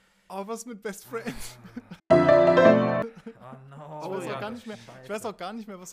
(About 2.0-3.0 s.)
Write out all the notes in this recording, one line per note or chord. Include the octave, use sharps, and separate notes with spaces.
F2 D3 F3 E5
D5
E5
C5
B2 A3 C4 D5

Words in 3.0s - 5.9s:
Oh no. Aber es ja, auch gar das nicht mehr, ich weiß auch gar nicht mehr, was